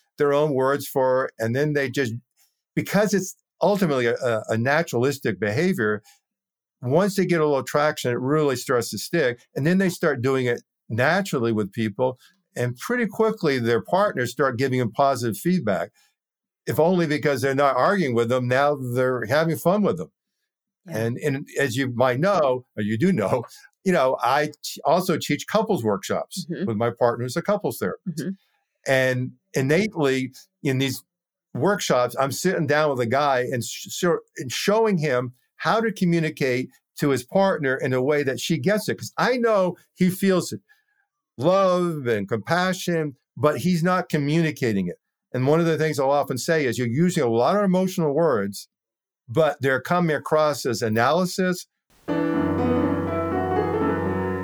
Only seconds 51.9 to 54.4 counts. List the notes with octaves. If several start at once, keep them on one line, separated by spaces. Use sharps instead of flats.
E3 D4
F#2
E3 B3
D4
F#2 C#4
E3 E4
F#2 F#4
F#4
E3 G#4
A4
F#2
B4
F#3